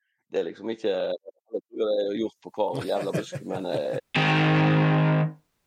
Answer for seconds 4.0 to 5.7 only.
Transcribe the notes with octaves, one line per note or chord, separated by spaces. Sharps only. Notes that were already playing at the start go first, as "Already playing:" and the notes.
D#3 C4